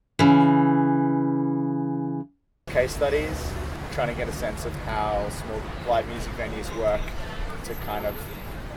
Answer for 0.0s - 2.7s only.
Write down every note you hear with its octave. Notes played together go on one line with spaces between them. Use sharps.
C#3 E3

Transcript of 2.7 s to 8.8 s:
case studies, trying to get a sense of how small live music venues work to kind of